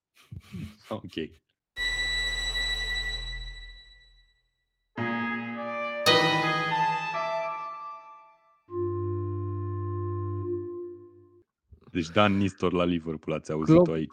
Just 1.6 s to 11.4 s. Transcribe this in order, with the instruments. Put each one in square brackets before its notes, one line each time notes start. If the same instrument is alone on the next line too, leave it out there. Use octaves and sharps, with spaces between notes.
[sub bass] E1 [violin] B6
[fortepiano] A#2 [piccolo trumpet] G#4
[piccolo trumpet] D5
[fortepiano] D#3 E3 [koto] B4 D#5 [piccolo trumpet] B5
[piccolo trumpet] G#4
A5
[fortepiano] E5 [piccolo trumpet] D6
[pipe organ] G2 F4